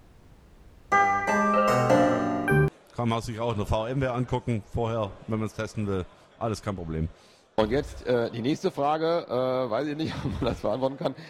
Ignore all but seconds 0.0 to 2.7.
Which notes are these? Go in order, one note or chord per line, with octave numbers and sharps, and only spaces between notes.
G2 G4
G#3 A5 B5
C5 D#5 E6 F6
B2 A4 D#5 C6
A#1 F#2 A#3 D4 C5
D2 G4 G5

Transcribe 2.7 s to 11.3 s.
Kann man sich auch eine VMware angucken vorher, wenn man es testen will. Alles kein Problem. Und jetzt äh, die nächste Frage, äh, weiß ich nicht, ob man das beantworten kann.